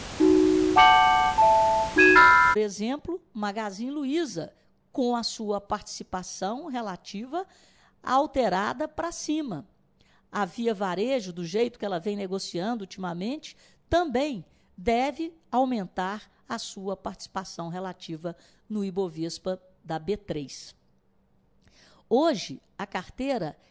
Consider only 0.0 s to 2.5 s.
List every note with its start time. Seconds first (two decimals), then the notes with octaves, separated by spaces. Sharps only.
0.20 D#4 F#4
0.76 F#5 A5 D6 G6 C#7 F#7
1.38 E5 A5
1.96 D#4 F#4 G#6 D#7 E7
2.15 B5 E6 F6 G6 A6 C7